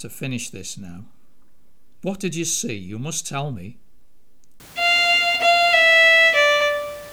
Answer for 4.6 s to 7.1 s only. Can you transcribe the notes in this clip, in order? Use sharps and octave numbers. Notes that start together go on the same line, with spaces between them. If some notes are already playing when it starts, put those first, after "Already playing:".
F5
F5
E5
D5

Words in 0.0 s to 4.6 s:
to finish this now. What did you see? You must tell me.